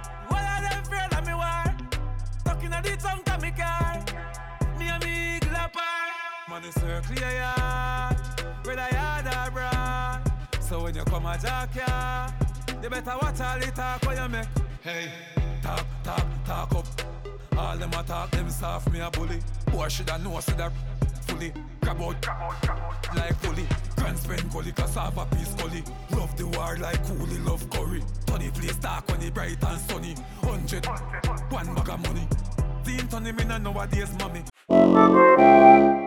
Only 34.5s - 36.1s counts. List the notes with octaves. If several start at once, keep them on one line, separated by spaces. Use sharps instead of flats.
F#1 E5
A4 D6
F#4 C5
C#2 E5 G5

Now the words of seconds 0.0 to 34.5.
What are them afraid of me war? Talking at the tongue to me car. Me and me glapper. Money circle your yard, whether yard or broad. So when you come a jack ya, you better watch all the talk when you make. Hey, talk, talk, talk up. All them a talk, them soft, me a bully. Boy shoulda know, see that fully. Grab out, like fully. Grand spend gully, gully. Love the war like coolie, love curry. Tony dark when it bright and sunny. Hundred, one bag of money. Teen Tony, me nah nowadays, mommy.